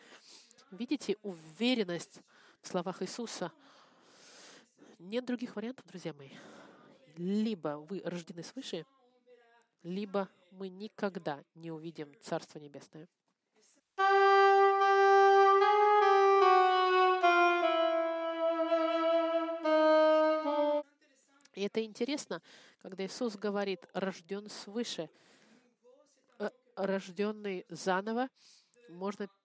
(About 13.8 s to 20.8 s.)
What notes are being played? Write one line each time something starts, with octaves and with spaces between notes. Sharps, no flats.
G4
G4
G#4
G4
F#4
F4
E4
D#4
D4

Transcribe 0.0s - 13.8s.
Видите уверенность в словах Иисуса? Нет других вариантов, друзья мои. Либо вы рождены свыше, либо мы никогда не увидим Царство Небесное.